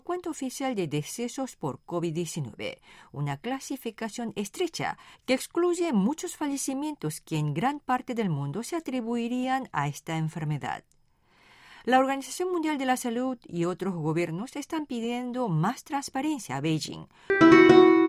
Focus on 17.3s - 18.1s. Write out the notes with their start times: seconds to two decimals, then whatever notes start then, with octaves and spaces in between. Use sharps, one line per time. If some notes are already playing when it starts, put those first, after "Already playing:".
Already playing: G4
17.41 E4
17.52 F#4
17.69 F#4